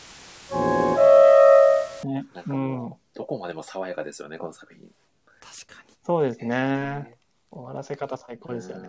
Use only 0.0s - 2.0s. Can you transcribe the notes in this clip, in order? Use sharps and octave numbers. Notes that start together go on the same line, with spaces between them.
A#1 E2 F#4 C5 C#5 G#5
C#5 D#5 E5